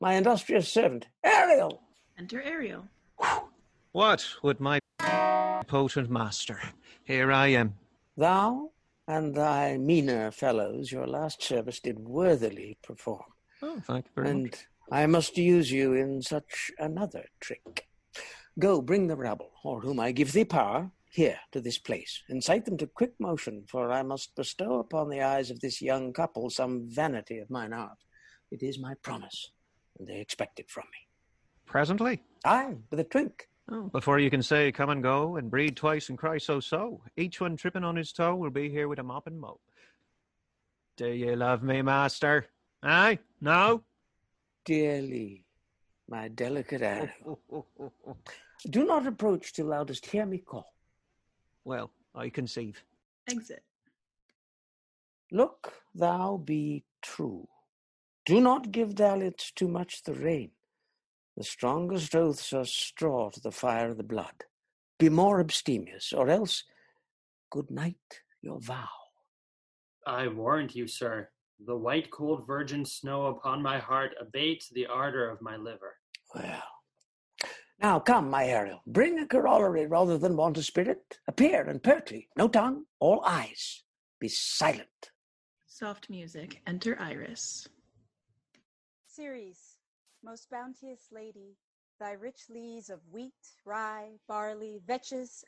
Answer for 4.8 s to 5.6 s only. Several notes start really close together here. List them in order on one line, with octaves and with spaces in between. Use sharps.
E4 D#4 F#3